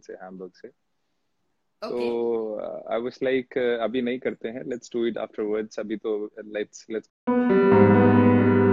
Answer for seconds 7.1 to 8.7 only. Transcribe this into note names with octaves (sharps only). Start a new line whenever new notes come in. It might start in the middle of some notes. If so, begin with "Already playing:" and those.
B3
G3
G#2
B3
B3
G3